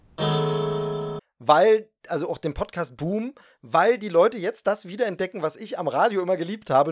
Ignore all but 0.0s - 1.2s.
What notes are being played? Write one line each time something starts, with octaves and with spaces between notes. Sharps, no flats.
D#3 F#3 G#3 A3 B3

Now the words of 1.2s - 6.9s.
weil, also auch den Podcast-Boom, weil die Leute jetzt das wiederentdecken, was ich am Radio immer geliebt habe.